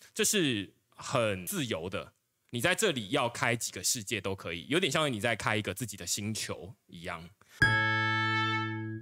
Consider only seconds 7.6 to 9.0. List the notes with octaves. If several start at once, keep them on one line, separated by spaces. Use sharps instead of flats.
A2 A4 G#6